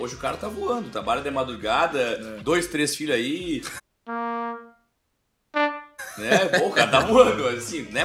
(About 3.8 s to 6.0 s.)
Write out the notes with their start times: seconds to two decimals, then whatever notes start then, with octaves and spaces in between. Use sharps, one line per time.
4.08 A#3
5.55 D4